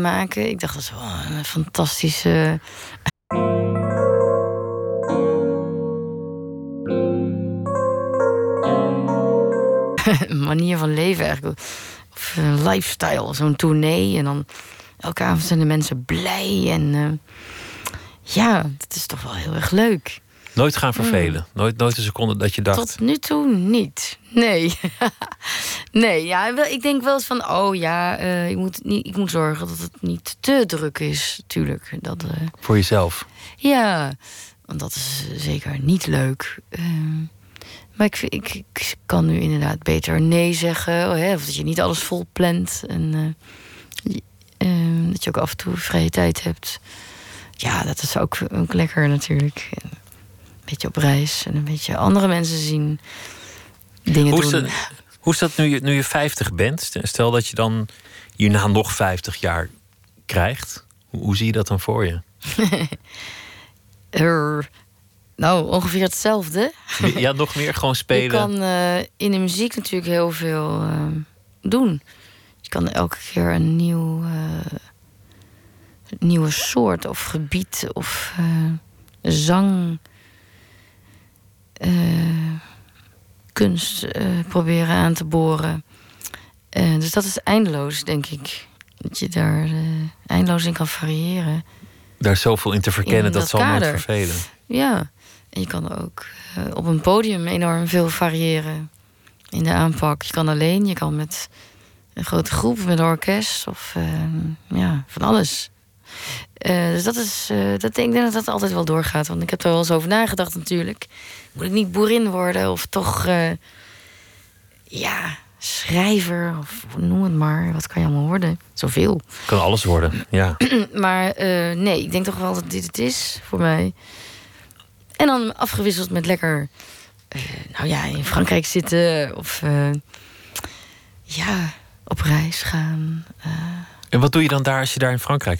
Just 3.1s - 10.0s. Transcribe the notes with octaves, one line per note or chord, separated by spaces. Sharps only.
G#2 F3 A#3 C5 E5
E5
C#5
C5
A#4 C#5
C5
C5
G2 E3 A#3 C#4 A#4 C#5
G#2 F3 C4
C#5
C5
C5
A#4 C#5
C#5
C3 G3 A#3 C#4 C5 E5
A#4 C#5
C5